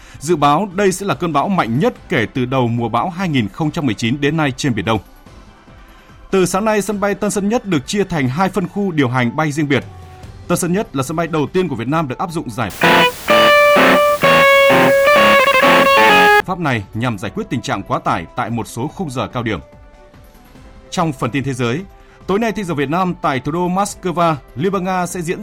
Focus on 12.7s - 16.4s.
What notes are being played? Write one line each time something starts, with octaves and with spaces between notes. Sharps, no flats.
F3 A3 C4 B4
A2 D5
F#3 A3 C4
E2 C#5
C3 F3
D5
G#2 C#5
C5
C#5
C5
F3 A3 C4 C#5
C#5
A4
F#2 G#4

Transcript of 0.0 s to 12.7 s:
Dự báo đây sẽ là cơn bão mạnh nhất kể từ đầu mùa bão 2019 đến nay trên Biển Đông. Từ sáng nay, sân bay Tân Sơn Nhất được chia thành hai phân khu điều hành bay riêng biệt. Tân Sơn Nhất là sân bay đầu tiên của Việt Nam được áp dụng giải